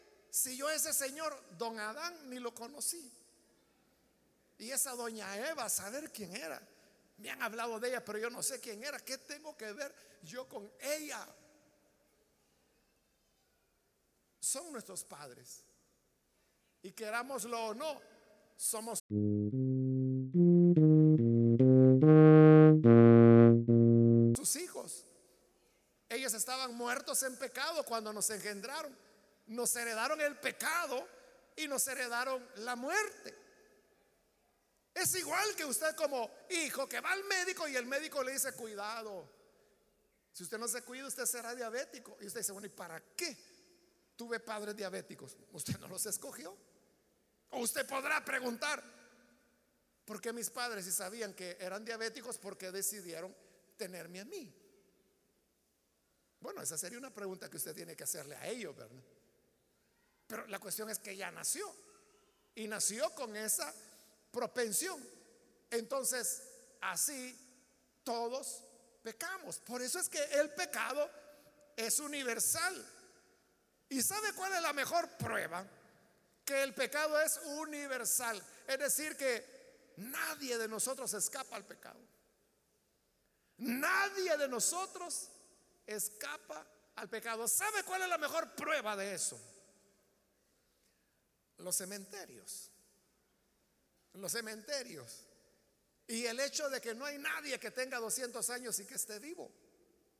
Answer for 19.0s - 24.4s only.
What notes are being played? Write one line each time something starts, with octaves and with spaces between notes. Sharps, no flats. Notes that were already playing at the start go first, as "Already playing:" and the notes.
G#2
C3
F3
D#3
A#2
C3
D#3
A#2
A#2